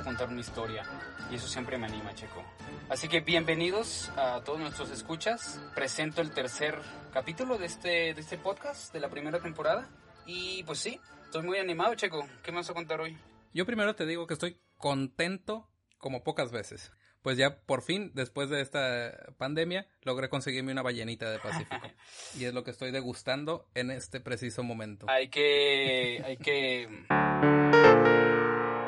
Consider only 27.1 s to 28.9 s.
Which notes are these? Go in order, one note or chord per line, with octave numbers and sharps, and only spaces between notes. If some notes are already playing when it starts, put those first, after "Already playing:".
Already playing: D2 F#3
D3
A#4
A#2 A4 C5
A#4